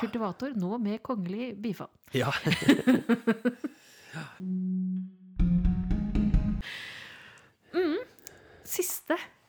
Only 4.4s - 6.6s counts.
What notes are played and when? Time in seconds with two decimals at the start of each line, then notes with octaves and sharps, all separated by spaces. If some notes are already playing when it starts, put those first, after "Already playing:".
Already playing: F#3
5.40 F3
5.65 F#3
5.91 G#3
6.15 G#3
6.34 G#3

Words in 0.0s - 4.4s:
Kultivator nå med kongelig bifall. ja.